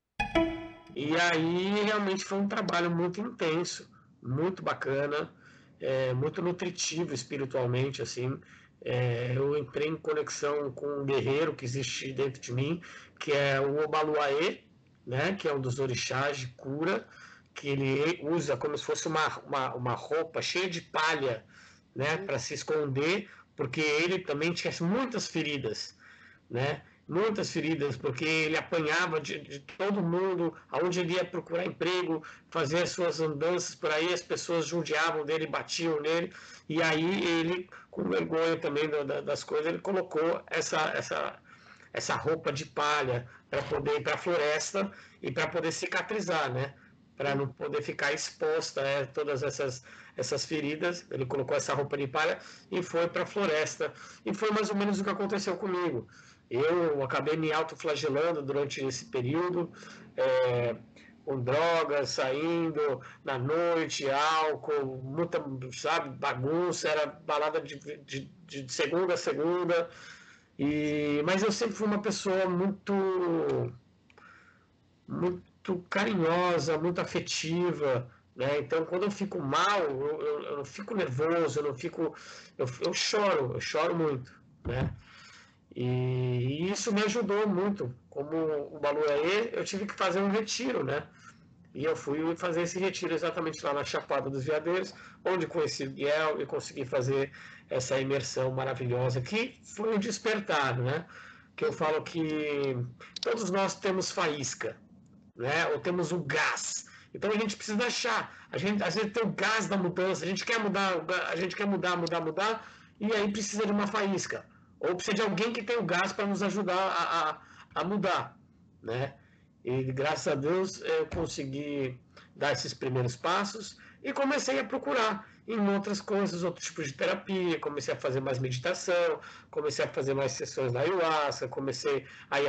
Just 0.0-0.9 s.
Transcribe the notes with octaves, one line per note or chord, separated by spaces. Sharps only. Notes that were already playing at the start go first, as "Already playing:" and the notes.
G#5
E4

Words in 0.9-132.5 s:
E aí realmente foi um trabalho muito intenso, muito bacana, é, muito nutritivo espiritualmente, assim. É, eu entrei em conexão com um guerreiro que existe dentro de mim, que é o Obaluaê, né, que é um dos orixás de cura, que ele usa como se fosse uma, uma, uma roupa cheia de palha, né, para se esconder, porque ele também tinha muitas feridas, né, muitas feridas, porque ele apanhava de, de, todo mundo, aonde ele ia procurar emprego, fazer as suas andanças por aí, as pessoas judiavam dele, batiam nele, e aí ele, com vergonha também da, das coisas, ele colocou essa, essa, essa roupa de palha para poder ir para a floresta e para poder cicatrizar, né? Para não poder ficar exposta a né? todas essas, essas feridas. Ele colocou essa roupa de palha e foi para a floresta. E foi mais ou menos o que aconteceu comigo. Eu acabei me autoflagelando durante esse período, é, com drogas, saindo na noite, álcool, muita, sabe, bagunça, era balada de, de, de segunda a segunda. E, mas eu sempre fui uma pessoa muito muito carinhosa, muito afetiva, né? Então, quando eu fico mal, eu, eu, eu não fico nervoso, eu não fico, eu, eu choro, eu choro muito, né? E, e isso me ajudou muito. Como o Baluaê, eu tive que fazer um retiro, né? E eu fui fazer esse retiro exatamente lá na Chapada dos Veadeiros, onde conheci o Guiel e consegui fazer essa imersão maravilhosa, que foi um despertar, né? Que eu falo que todos nós temos faísca, né? Ou temos o gás. Então a gente precisa achar. A gente às vezes tem o gás da mudança, a gente quer mudar, a gente quer mudar, mudar, mudar, e aí precisa de uma faísca. Ou precisa de alguém que tem o gás para nos ajudar a, a, a mudar, né? E graças a Deus eu consegui dar esses primeiros passos e comecei a procurar em outras coisas, outros tipos de terapia, comecei a fazer mais meditação, comecei a fazer mais sessões da ayahuasca, comecei a ir